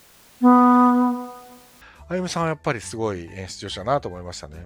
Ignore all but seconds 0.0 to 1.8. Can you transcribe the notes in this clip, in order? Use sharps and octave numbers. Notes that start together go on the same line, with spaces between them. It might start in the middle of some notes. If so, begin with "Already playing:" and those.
B3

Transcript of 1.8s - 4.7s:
あゆむさんはやっぱりすごい演出女子だなと思いましたね。